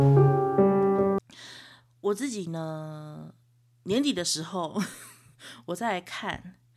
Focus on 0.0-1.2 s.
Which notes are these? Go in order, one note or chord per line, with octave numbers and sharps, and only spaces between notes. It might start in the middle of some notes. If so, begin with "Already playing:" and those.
Already playing: C#3 C#4
G4
G3
G3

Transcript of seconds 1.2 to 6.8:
我自己呢，年底的时候，我再来看，